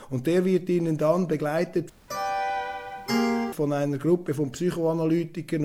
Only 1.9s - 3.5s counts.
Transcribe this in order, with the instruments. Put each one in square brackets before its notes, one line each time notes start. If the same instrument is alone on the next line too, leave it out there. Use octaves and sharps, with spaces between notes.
[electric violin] B4 G5 [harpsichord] D5
[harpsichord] A#3 G#4 C6 [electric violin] G4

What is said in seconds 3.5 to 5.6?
von einer Gruppe von Psychoanalytikern